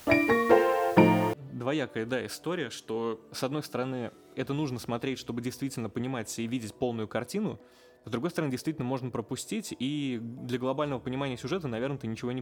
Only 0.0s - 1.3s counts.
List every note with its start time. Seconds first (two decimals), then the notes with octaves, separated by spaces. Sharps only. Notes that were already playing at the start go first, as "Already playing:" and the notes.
0.07 D4 E4 A#6 D7
0.28 A#3 C#6 A#6
0.49 F4 A4 A#4 C5 F5 G5
0.97 A2 F3 D#4 A#5 D7